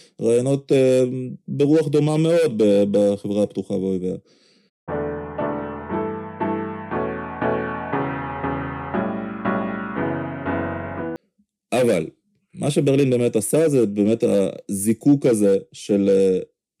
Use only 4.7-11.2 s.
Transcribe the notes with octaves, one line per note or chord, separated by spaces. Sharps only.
E1 E2 D3 A3 D4
E1 E2 D3 A3 D4
G2 E3 A3 E4 A4
G2 E3 A3 E4 A4
E2 B2 A3 C#4
E2 B2 A3 C#4
E1 E2 C#3
E1 E2 C#3
B1 A2 G3 C#4
B1 A2 G3 C#4
F#1 F#2 C#3 E3 B3
F#1 F#2 C#3 E3 B3
E3 B3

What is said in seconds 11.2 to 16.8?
אבל מה שברלין באמת עשה זה באמת הזיקוק הזה של אה,